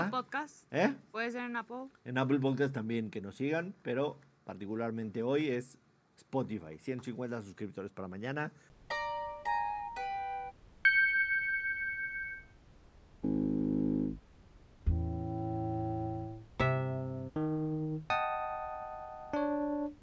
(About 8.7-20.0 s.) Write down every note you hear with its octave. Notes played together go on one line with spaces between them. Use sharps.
D5 A#5
G#5 A#5
B4 G5
G6 C#7
G#1
E2 A2 C#4
G2 C3 E5
D#3
D#5 F#5 G5 A5 D#6
D4 C#5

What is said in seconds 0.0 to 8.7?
Apple Podcast. ¿Eh? Puede ser en Apple. En Apple Podcast también que nos sigan, pero particularmente hoy es Spotify. 150 suscriptores para mañana.